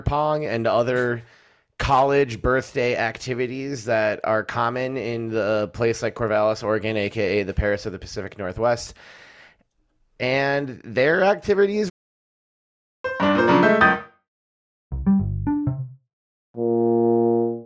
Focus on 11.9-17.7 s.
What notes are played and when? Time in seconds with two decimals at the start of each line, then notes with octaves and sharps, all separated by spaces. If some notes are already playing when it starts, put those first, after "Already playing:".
13.04 C5
13.20 G2 D4
13.35 A#2 C5
13.47 C#3 F3 F#3 D4
13.62 G#3 A3 E5 G6
13.81 F#1 C#2 D#6 G6 A6
14.92 C2
15.07 G3
15.19 G1
15.47 D4
15.67 C3
16.57 A#2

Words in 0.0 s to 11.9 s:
pong and other college birthday activities that are common in the place like Corvallis, Oregon, aka the Paris of the Pacific Northwest. And their activities